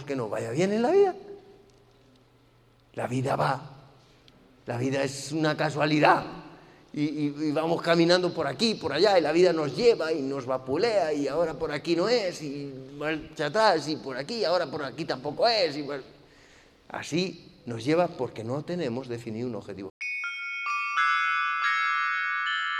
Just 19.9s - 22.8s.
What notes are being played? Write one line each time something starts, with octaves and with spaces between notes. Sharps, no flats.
C#7 D#7
F6
D6 C#7 D#7
E6 F#6 G#6 C7
D6 F6 G#6 A#6 C#7
A6 F#7 G7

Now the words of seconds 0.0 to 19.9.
que nos vaya bien en la vida? La vida va, la vida es una casualidad, y, vamos caminando por aquí, por allá, y la vida nos lleva y nos vapulea, y ahora por aquí no es, y marcha atrás, y por aquí, ahora por aquí tampoco es. Y Así nos lleva porque no tenemos definido un objetivo